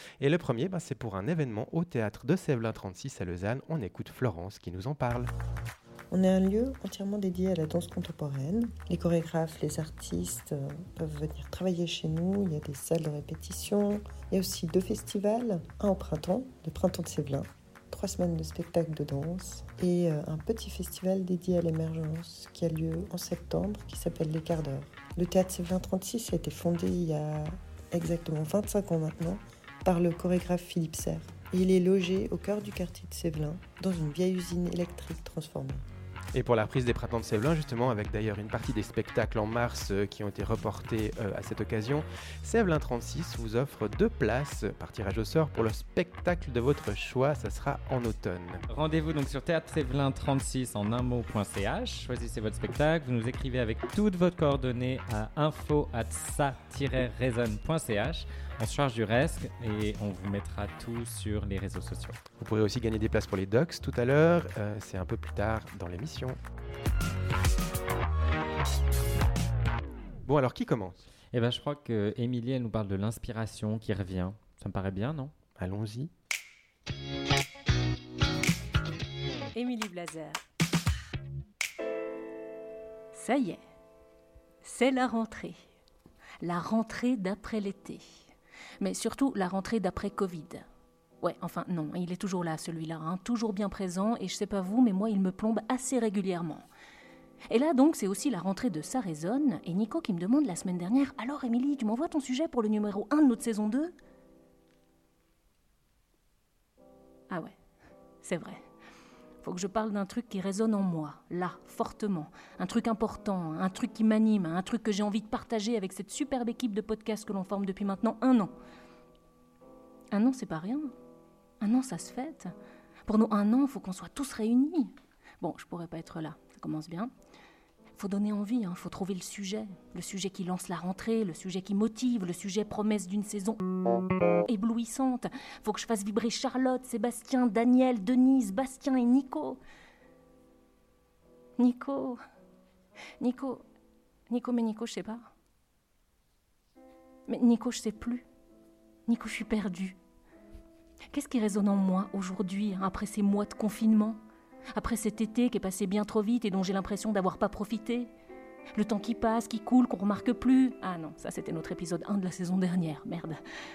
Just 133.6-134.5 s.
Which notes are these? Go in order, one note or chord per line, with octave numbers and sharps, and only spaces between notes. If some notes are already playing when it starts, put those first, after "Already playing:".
Already playing: F#3
A#2
F#3
G#2 F3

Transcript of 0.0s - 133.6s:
Et le premier, bah, c'est pour un événement au théâtre de Sévelin 36 à Lausanne. On écoute Florence qui nous en parle. On est un lieu entièrement dédié à la danse contemporaine. Les chorégraphes, les artistes euh, peuvent venir travailler chez nous. Il y a des salles de répétition. Il y a aussi deux festivals. Un au printemps, le printemps de Sévelin. Trois semaines de spectacles de danse. Et euh, un petit festival dédié à l'émergence qui a lieu en septembre qui s'appelle Les Quarts d'heure. Le théâtre Sévelin 36 a été fondé il y a exactement 25 ans maintenant par le chorégraphe Philippe Serre. Il est logé au cœur du quartier de Sévelin, dans une vieille usine électrique transformée. Et pour la reprise des printemps de Sévelin, justement, avec d'ailleurs une partie des spectacles en mars euh, qui ont été reportés euh, à cette occasion, Sévelin 36 vous offre deux places par tirage au sort pour le spectacle de votre choix. Ça sera en automne. Rendez-vous donc sur théâtre Sévelin 36 en un mot.ch. Choisissez votre spectacle, vous nous écrivez avec toutes vos coordonnées à info at sa-raisonne.ch. On se charge du reste et on vous mettra tout sur les réseaux sociaux. Vous pourrez aussi gagner des places pour les docs tout à l'heure. Euh, c'est un peu plus tard dans l'émission. Bon, alors qui commence? Et ben je crois que Émilie elle nous parle de l'inspiration qui revient. Ça me paraît bien, non? Allons-y. Émilie Blazer. Ça y est, c'est la rentrée. La rentrée d'après l'été. Mais surtout la rentrée d'après Covid. Ouais, enfin non, il est toujours là celui-là, hein, toujours bien présent, et je sais pas vous, mais moi il me plombe assez régulièrement. Et là donc c'est aussi la rentrée de Ça résonne, et Nico qui me demande la semaine dernière Alors Émilie, tu m'envoies ton sujet pour le numéro 1 de notre saison 2 Ah ouais, c'est vrai. Faut que je parle d'un truc qui résonne en moi, là, fortement. Un truc important, un truc qui m'anime, un truc que j'ai envie de partager avec cette superbe équipe de podcasts que l'on forme depuis maintenant un an. Un an, c'est pas rien. Un an, ça se fête. Pour nous, un an, faut qu'on soit tous réunis. Bon, je pourrais pas être là, ça commence bien. Faut donner envie, hein, faut trouver le sujet. Le sujet qui lance la rentrée, le sujet qui motive, le sujet promesse d'une saison